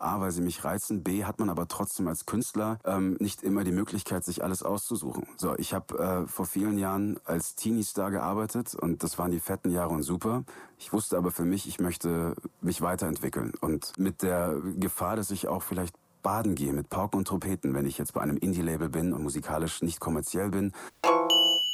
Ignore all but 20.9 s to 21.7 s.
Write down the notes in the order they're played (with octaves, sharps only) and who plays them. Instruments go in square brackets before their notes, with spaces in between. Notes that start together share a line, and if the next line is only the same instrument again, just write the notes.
[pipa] E3 F3 C#6
[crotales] F#7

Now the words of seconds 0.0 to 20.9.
A, weil sie mich reizen. B, hat man aber trotzdem als Künstler ähm, nicht immer die Möglichkeit, sich alles auszusuchen. So, ich habe äh, vor vielen Jahren als Teenie-Star gearbeitet und das waren die fetten Jahre und super. Ich wusste aber für mich, ich möchte mich weiterentwickeln. Und mit der Gefahr, dass ich auch vielleicht baden gehe mit Pauken und Trompeten, wenn ich jetzt bei einem Indie-Label bin und musikalisch nicht kommerziell bin,